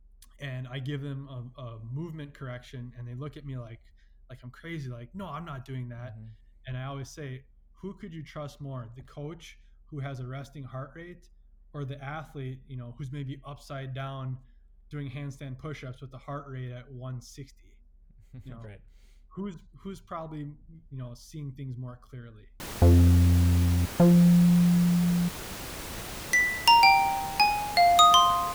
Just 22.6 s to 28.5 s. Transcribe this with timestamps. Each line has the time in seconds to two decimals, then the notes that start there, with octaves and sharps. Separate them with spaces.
22.82 F2
24.00 F3
26.33 B6
26.68 A#5
26.83 G5
27.40 G#5
27.77 F5
27.99 D#6
28.14 C6